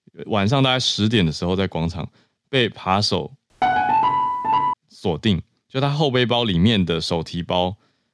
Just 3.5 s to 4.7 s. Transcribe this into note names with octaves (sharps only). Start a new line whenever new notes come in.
F#5
G#5
A5
B5
A5
B5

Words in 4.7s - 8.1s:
锁定，就他后背包里面的手提包